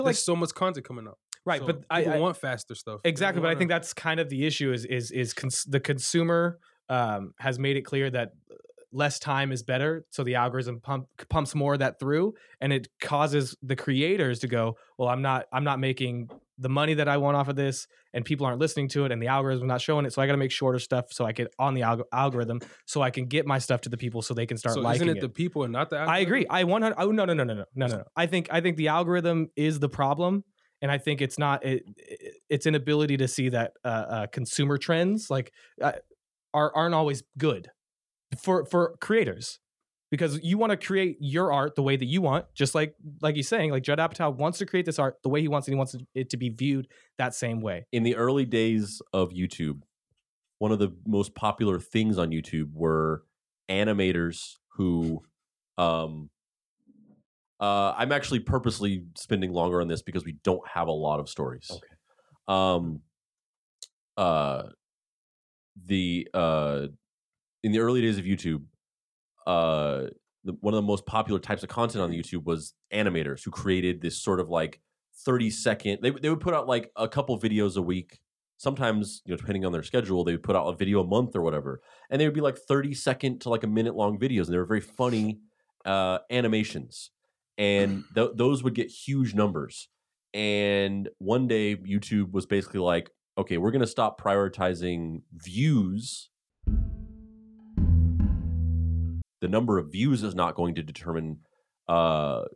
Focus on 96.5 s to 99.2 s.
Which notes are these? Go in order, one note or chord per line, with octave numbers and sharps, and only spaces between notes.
A3
E2
E2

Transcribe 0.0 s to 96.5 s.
like so much content coming up. right, So but I, I want faster stuff. exactly. They But I think that's kind of the issue. Is is is cons- the consumer um, has made it clear that less time is better, so the algorithm pump, pumps more of that through, and it causes the creators to go, "Well, I'm not I'm not making the money that I want off of this, and people aren't listening to it, and the algorithm's not showing it, so I got to make shorter stuff so I get on the alg- algorithm, so I can get my stuff to the people, so they can start so liking isn't it, it." the people and not the I agree. I 100. Oh no no no no no no no. no. I think I think the algorithm is the problem, and I think it's not it, it- its inability to see that uh, uh, consumer trends like uh, are aren't always good for for creators because you want to create your art the way that you want, just like like he's saying, like Judd Apatow wants to create this art the way he wants, and he wants it to be viewed that same way. in the early days of YouTube, one of the most popular things on YouTube were animators who um uh I'm actually purposely spending longer on this because we don't have a lot of stories. Okay. Um uh the uh in the early days of YouTube, uh the, one of the most popular types of content on YouTube was animators who created this sort of like 30 second they, they would put out like a couple videos a week. Sometimes you know depending on their schedule they would put out a video a month or whatever. And they would be like 30 second to like a minute long videos and they were very funny uh animations. And th- those would get huge numbers. And one day youtube was basically like okay we're going to stop prioritizing views